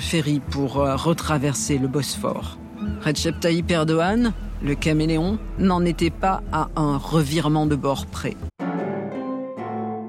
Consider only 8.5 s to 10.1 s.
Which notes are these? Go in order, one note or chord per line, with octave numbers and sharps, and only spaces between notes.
F3 F#3 A3 C#4 D4 F4
D2 A2 G3 G#3
C4 C5
A2 A3 F4 F#4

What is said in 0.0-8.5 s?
ferry pour euh, retraverser le Bosphore. Recep Tayyip Erdogan, le caméléon, n'en était pas à un revirement de bord près.